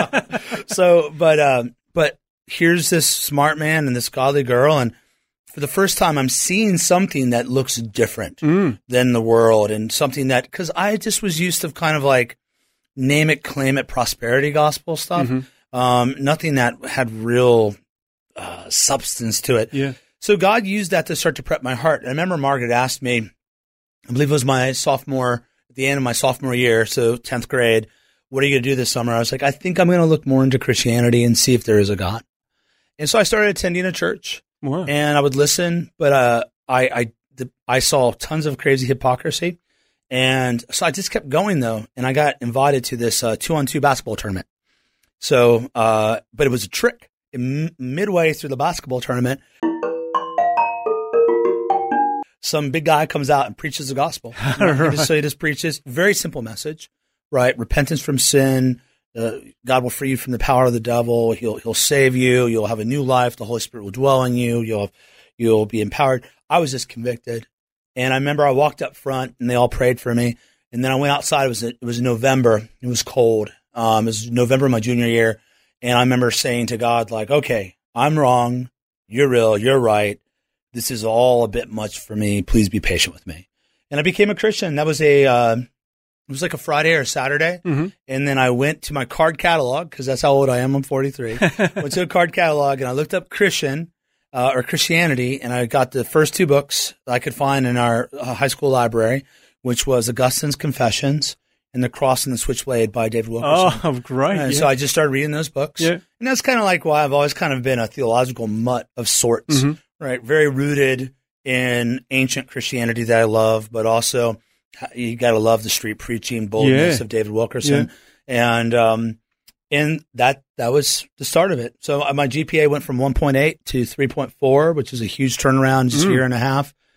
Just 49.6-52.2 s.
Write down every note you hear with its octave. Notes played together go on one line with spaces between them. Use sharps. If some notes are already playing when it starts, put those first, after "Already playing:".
E4
B4
C6
F5
A#5
A4
A#4
F4
F#4
G5
D4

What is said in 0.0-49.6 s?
so, but, um, but here's this smart man and this godly girl. And for the first time, I'm seeing something that looks different than the world and something that, cause I just was used to kind of like name it, claim it, prosperity gospel stuff. Um, nothing that had real, uh, substance to it. Yeah. So God used that to start to prep my heart. I remember Margaret asked me, I believe it was my sophomore, at the end of my sophomore year, so 10th grade, what are you going to do this summer? I was like, I think I'm going to look more into Christianity and see if there is a God. And so I started attending a church Wow. and I would listen, but uh, I I the, I saw tons of crazy hypocrisy, and so I just kept going though, and I got invited to this uh, two on two basketball tournament. So, uh, but it was a trick. M- midway through the basketball tournament,